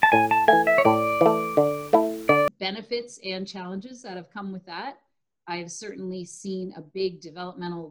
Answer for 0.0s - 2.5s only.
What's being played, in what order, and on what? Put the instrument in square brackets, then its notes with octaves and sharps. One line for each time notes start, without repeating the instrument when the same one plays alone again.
[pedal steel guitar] A5
[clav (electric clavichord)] A2 [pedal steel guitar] G#5
[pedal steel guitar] A5
[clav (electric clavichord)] E3 A3 [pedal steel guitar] G#5
[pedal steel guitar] E5
C#5
[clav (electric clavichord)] A2 [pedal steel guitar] D5
[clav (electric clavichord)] E3 A3
D3
A3 E4
[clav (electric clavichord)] D3 [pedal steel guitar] D5